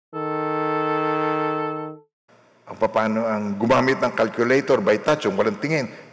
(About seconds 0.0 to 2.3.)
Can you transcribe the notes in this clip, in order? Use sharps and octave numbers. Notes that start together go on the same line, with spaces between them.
D#3 A4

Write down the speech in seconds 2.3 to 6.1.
ang paano ang gumamit ng calculator by touch, yung walang tingin.